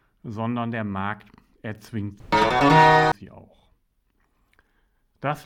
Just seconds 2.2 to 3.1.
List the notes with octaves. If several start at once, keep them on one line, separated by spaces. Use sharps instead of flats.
G#2
A2
B2
C#3
B2 D#3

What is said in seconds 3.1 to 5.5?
sie auch. Das,